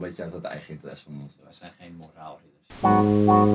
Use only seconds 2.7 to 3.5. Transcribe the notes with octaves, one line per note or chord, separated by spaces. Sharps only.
G#2 F#3 B3 F#4
F#3 B3 F#4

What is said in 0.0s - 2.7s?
een beetje uit het eigen interesse van ons. Wij zijn geen moraalridders